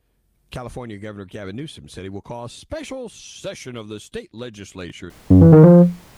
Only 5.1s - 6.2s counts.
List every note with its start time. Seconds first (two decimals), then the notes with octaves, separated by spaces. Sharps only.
5.30 F#2
5.41 E3
5.52 D#3
5.63 F3